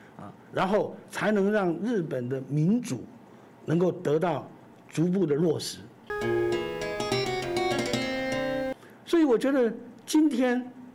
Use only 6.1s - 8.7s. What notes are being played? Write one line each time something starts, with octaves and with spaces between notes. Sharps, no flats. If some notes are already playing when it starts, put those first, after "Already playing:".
Already playing: G#4
A#2
E3
G#3
G#4
C3 G4
F#4
F2
F#4
G3 C#4
C4
B3
C4
D#2
D3